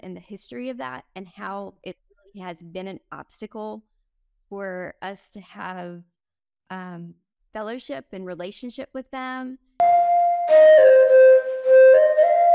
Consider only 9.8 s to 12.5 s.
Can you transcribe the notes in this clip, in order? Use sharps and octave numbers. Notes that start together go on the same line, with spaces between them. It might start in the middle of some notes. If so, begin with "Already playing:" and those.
Already playing: F5
D#5
C5
C5
C5
D#5
D#5
F5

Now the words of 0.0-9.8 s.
and the history of that and how it really has been an obstacle for us to have um, fellowship and relationship with them